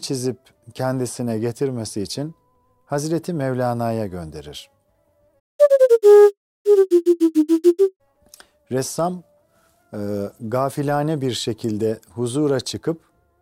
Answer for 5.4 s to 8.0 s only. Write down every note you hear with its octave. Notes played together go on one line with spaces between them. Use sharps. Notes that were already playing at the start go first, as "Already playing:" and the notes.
D5
C#5
C5
A#4
G#4
G#4
G4
F4
F4
E4
D#4
E4
F4
G4